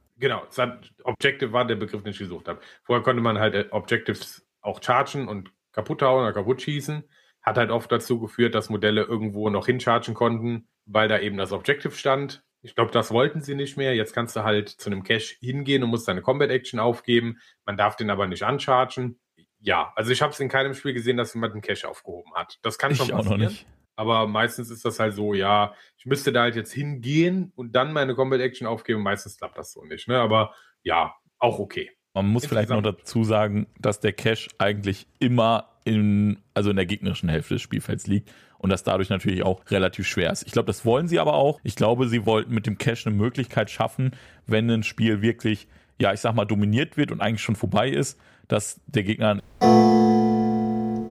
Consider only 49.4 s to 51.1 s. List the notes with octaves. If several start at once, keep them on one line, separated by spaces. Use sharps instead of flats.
A#2 A3 B3